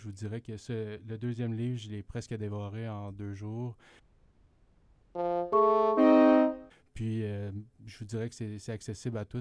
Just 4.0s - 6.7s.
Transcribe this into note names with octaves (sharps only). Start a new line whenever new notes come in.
F3
A3 G#4 C#6
C4 D#4 D#5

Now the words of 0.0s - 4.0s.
Je vous dirais que le deuxième livre, je l'ai presque dévoré en deux jours.